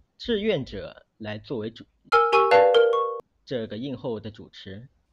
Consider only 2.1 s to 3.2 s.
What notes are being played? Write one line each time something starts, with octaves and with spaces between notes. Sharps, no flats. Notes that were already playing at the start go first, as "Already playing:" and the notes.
A#4 G#5 E6 F6
G4 A#4 G#5 C#6 E6 D#7
B4 D5 F5 G5 A5 F7
A#4
C#6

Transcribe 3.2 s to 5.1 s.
这个映后的主持。